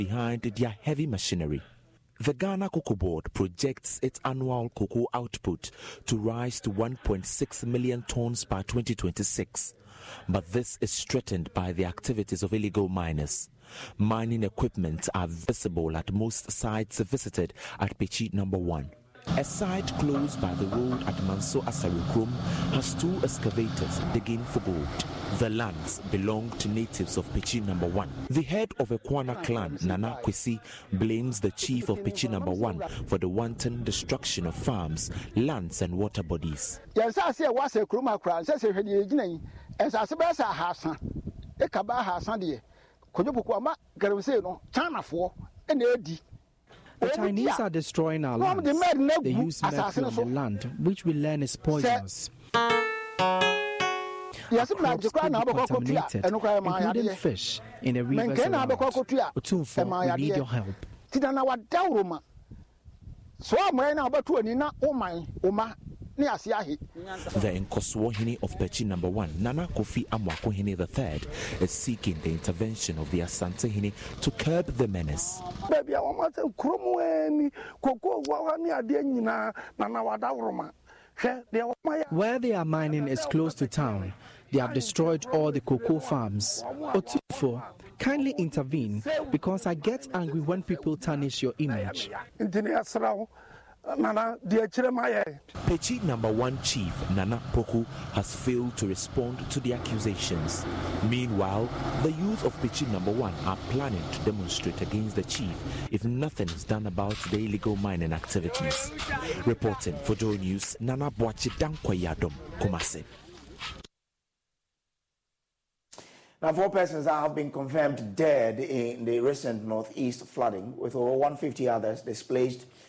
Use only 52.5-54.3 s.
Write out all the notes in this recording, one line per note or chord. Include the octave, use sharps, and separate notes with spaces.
A#3
A4
F#3
G#4
F#4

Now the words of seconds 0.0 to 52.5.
behind their heavy machinery. The Ghana Cocoa Board projects its annual cocoa output to rise to 1.6 million tons by 2026. But this is threatened by the activities of illegal miners. Mining equipment are visible at most sites visited at Pechi number 1. A site close by the road at Manso Asarikrum has two excavators digging for gold. The lands belong to natives of Pechi number one. The head of a Kwana clan, Nana Kwesi, blames the chief of Pechi number one for the wanton destruction of farms, lands, and water bodies. yɛnsase a wɔasɛ kurom akora nsɛ sɛ hwɛ deɛ yɛgyina yi ɛnsase bɛyɛ sɛ ahasa deɛ no chinafoɔ ɛna The Chinese are destroying our lands. the men no They use mercury on the land, which we learn is poisonous.